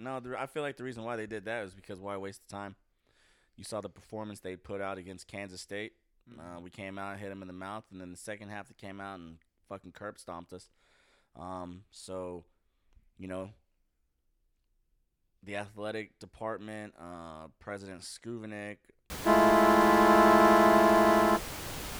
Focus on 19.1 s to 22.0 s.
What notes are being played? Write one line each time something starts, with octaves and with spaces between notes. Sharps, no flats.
G#3 A3 E4 F4